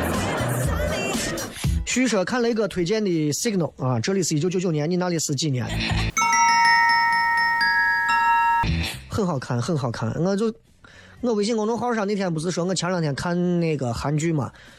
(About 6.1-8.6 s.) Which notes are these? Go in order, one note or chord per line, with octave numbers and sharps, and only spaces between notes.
A#5 E6 C#7
B6
A#6
A#6
A#6
A#6
A#6
G#6
A#5 E6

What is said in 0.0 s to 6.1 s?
徐说看雷哥推荐的 Signal 啊，这里是一九九九年，你那里是几年？